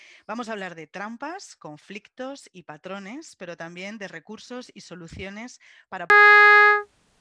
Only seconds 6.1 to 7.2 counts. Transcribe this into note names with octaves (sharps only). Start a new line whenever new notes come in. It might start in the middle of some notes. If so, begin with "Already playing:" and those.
Already playing: G#4